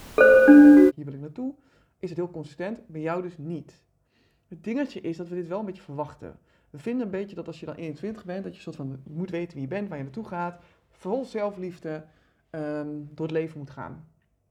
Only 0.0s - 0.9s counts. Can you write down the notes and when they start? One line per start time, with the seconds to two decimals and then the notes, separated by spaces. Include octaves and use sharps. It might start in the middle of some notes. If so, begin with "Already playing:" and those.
0.18 A4 C5
0.48 D4
0.77 F#4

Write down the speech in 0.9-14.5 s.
hier wil ik naartoe. Is het heel consistent, bij jou dus niet. Het dingetje is dat we dit wel een beetje verwachten. We vinden een beetje dat als je dan 21 bent, dat je soort van moet weten wie je bent, waar je naartoe gaat, vol zelfliefde um, door het leven moet gaan.